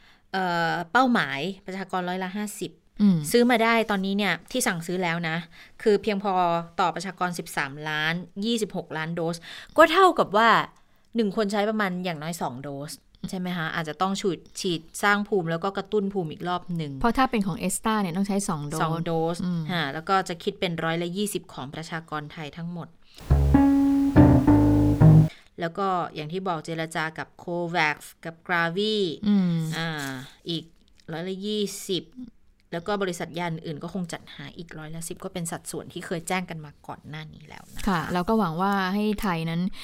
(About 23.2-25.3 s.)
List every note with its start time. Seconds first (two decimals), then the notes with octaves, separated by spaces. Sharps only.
23.30 C#2
23.54 C#4
24.16 D#1 F#2 C3 D4
24.47 G#1 D4
25.01 A1 D#3